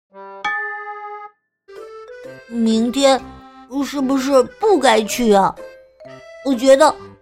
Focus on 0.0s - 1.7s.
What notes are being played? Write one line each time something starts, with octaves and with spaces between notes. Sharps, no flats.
G3
G#4 G#5 D#6 A6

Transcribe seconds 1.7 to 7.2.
：“明天是不是不该去啊？我觉得